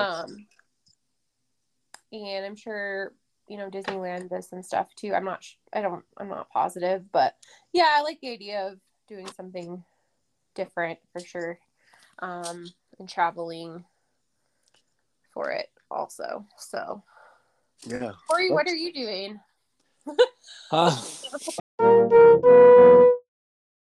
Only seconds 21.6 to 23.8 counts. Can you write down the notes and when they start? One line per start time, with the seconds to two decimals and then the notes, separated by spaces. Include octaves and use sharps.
21.79 A#2 G3 A#3 A#4
22.11 F2 C3 E3 G3 A#4
22.43 C3 F3 A#3 B4
22.75 E2 B2 F#3 A#3